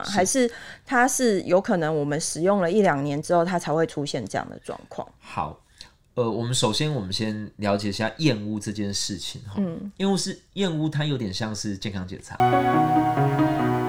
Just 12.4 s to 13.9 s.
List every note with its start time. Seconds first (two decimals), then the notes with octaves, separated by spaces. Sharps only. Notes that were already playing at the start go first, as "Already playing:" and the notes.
Already playing: B2 F#5
12.53 C#4
12.73 D#3
12.96 D#4
13.17 C#3
13.39 D#4
13.59 B2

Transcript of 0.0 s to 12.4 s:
还是它是有可能我们使用了一两年之后，它才会出现这样的状况？好，呃，我们首先我们先了解一下验屋这件事情哈。嗯，验屋是验屋，它有点像是健康检查。